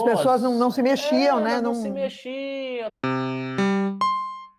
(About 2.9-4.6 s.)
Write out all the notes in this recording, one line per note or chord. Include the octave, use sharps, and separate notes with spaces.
C3
G3
C6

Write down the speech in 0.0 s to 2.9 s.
As pessoas não, não se mexiam, É, né? Não, Não, se mexiam,